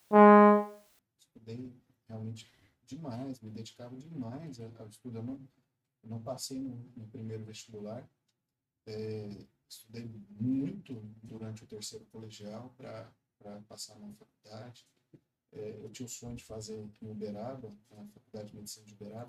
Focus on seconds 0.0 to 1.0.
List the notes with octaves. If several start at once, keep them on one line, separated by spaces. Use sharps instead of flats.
G#3